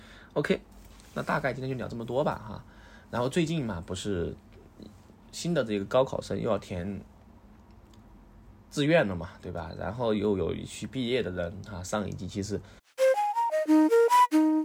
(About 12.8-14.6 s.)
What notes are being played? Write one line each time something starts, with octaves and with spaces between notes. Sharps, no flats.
C5
G#5
A#5
D#5
D#4
A#4
B5
D#4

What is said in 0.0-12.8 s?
OK，那大概今天就聊这么多吧哈，然后最近嘛不是。新的这个高考生又要填志愿了嘛，对吧？然后又有一批毕业的人啊，上一集其实